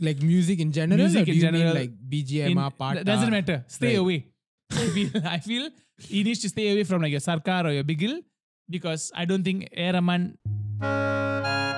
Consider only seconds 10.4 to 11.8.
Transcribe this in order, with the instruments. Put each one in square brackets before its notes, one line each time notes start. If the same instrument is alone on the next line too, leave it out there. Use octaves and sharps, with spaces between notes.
[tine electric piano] G#2
[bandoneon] G#3 C#4
C#3 G#5 F6